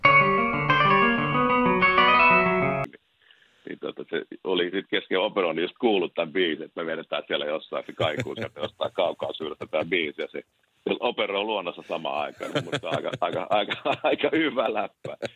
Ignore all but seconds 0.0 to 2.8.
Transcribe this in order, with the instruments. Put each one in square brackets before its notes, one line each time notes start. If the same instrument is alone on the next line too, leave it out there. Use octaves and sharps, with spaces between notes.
[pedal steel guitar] D3 C#5
G3
A#3
D3
D3 C5
D5
G3
C#5
A#3
D3
B3
B3
F#3
F#3 C#5
B3 D5
D#5
B3
E5
F#3
F#3
C#3